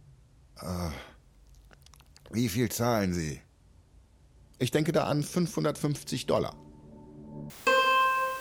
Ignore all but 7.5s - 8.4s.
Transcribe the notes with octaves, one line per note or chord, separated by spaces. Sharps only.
C5